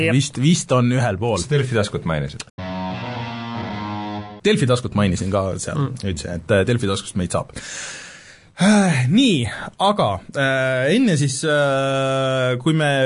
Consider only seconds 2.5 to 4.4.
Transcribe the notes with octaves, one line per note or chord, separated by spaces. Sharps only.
F#2
A#2
B2
A#2
G#2
F#2
G#2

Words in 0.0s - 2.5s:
vist, vist on ühel pool. Delfi taskut mainisid?